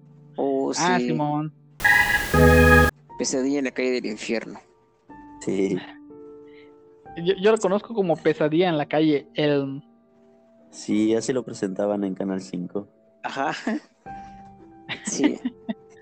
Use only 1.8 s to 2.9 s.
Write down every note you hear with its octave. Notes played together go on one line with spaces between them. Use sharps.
G#5 A#5 B5
D#2 B3 G#4 D#5 G#5